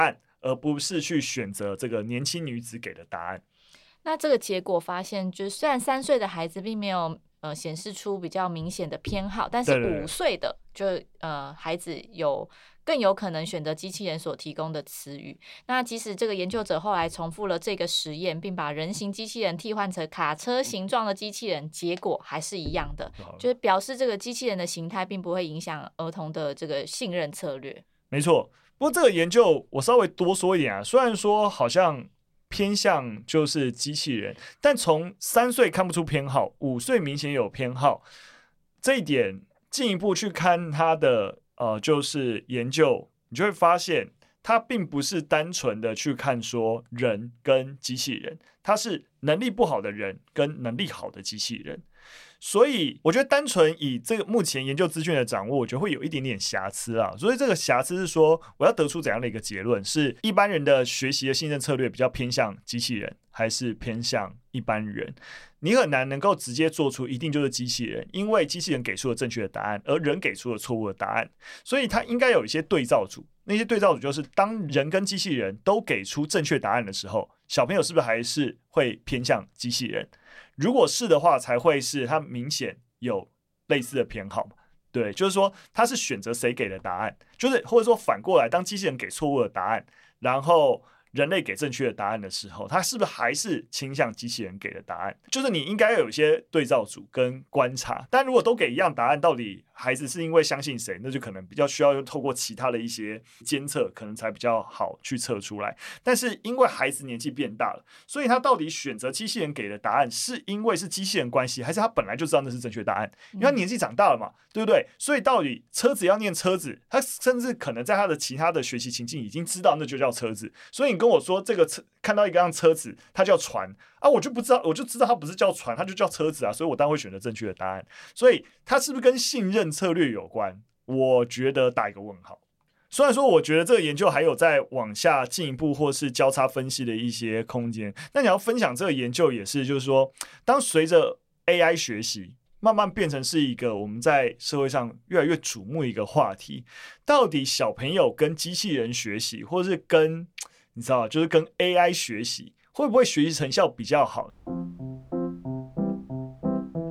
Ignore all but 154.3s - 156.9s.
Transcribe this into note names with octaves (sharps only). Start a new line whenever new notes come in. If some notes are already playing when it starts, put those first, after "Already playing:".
F3 C4 F4
C3
F3 C4 F4
C3
E3 G3 C4 E4
C3
E3 G3 C4 E4
E3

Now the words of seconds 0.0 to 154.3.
案，而不是去选择这个年轻女子给的答案。那这个结果发现，就是虽然三岁的孩子并没有呃显示出比较明显的偏好，但是五岁的就呃孩子有更有可能选择机器人所提供的词语。那即使这个研究者后来重复了这个实验，并把人形机器人替换成卡车形状的机器人，结果还是一样的，就是表示这个机器人的形态并不会影响儿童的这个信任策略。没错。不过这个研究我稍微多说一点啊，虽然说好像偏向就是机器人，但从三岁看不出偏好，五岁明显有偏好，这一点进一步去看他的呃就是研究，你就会发现他并不是单纯的去看说人跟机器人，他是能力不好的人跟能力好的机器人。所以我觉得单纯以这个目前研究资讯的掌握，我觉得会有一点点瑕疵啊。所以这个瑕疵是说，我要得出怎样的一个结论？是一般人的学习的信任策略比较偏向机器人，还是偏向一般人？你很难能够直接做出一定就是机器人，因为机器人给出了正确的答案，而人给出了错误的答案。所以它应该有一些对照组，那些对照组就是当人跟机器人都给出正确答案的时候，小朋友是不是还是会偏向机器人？如果是的话，才会是他明显有类似的偏好。对，就是说他是选择谁给的答案，就是或者说反过来，当机器人给错误的答案，然后。人类给正确的答案的时候，他是不是还是倾向机器人给的答案？就是你应该要有一些对照组跟观察。但如果都给一样答案，到底孩子是因为相信谁？那就可能比较需要用透过其他的一些监测，可能才比较好去测出来。但是因为孩子年纪变大了，所以他到底选择机器人给的答案，是因为是机器人关系，还是他本来就知道那是正确答案？因为他年纪长大了嘛，对不对？所以到底车子要念车子，他甚至可能在他的其他的学习情境已经知道那就叫车子，所以你。跟我说这个车看到一个样车子，它叫船啊，我就不知道，我就知道它不是叫船，它就叫车子啊，所以我当然会选择正确的答案。所以他是不是跟信任策略有关？我觉得打一个问号。虽然说我觉得这个研究还有在往下进一步或是交叉分析的一些空间，那你要分享这个研究也是，就是说，当随着 AI 学习。慢慢变成是一个我们在社会上越来越瞩目一个话题。到底小朋友跟机器人学习，或是跟 你知道，就是跟 AI 学习，会不会学习成效比较好？